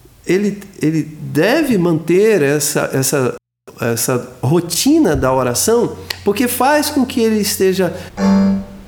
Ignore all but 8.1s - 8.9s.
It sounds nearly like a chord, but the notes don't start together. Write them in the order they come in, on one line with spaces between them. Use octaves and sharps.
G2 A3 A#3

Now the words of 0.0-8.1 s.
ele, ele deve manter essa, essa, essa rotina da oração porque faz com que ele esteja